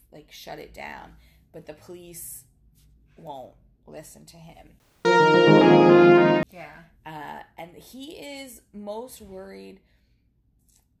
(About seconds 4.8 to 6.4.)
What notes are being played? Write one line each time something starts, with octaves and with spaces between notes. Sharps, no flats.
F3 A#4
D#3
F3
D#3 G#3
C4
F3 A#3 G#4
F4
D#4